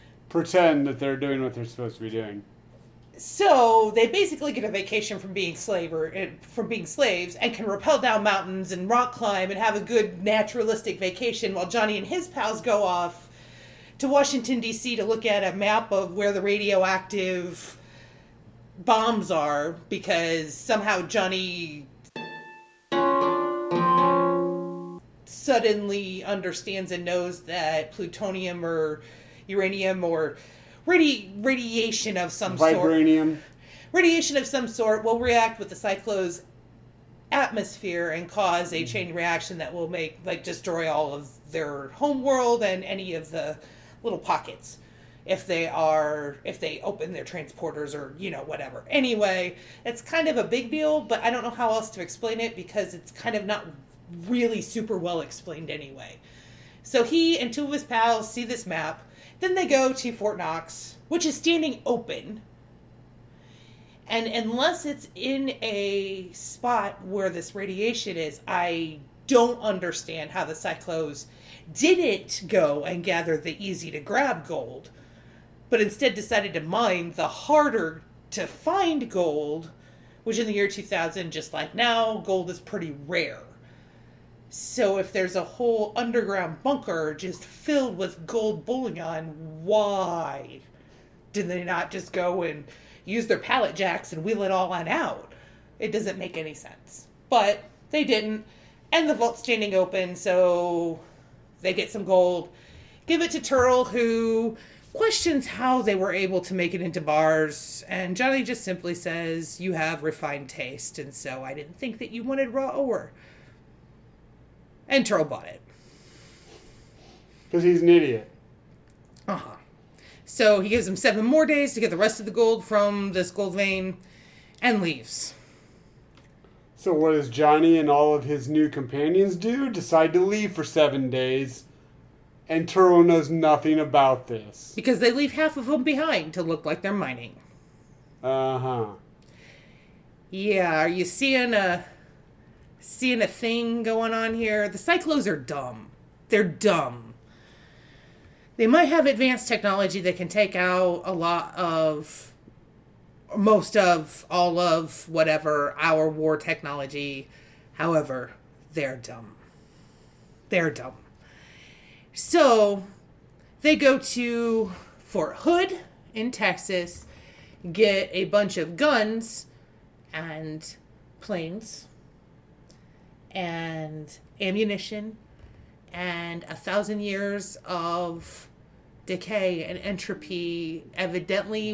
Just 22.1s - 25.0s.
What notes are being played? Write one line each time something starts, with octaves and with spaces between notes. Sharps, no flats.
A5
C#4 F4 F#5
D4 D5
F3 C4
C#4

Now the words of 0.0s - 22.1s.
Pretend that they're doing what they're supposed to be doing. So they basically get a vacation from being slave or eh, from being slaves, and can rappel down mountains and rock climb and have a good naturalistic vacation, while Johnny and his pals go off to Washington D.C. to look at a map of where the radioactive bombs are because somehow Johnny